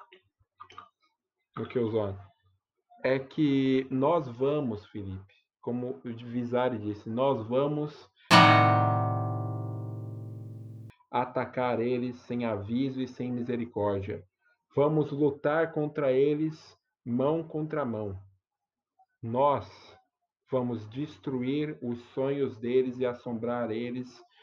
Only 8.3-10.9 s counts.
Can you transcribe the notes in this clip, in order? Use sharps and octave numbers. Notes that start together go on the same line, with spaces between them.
A2 C3 D#3 G3 F#5 A#5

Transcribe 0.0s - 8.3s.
No Killzone. É que nós vamos, Felipe, como o Visari disse, nós vamos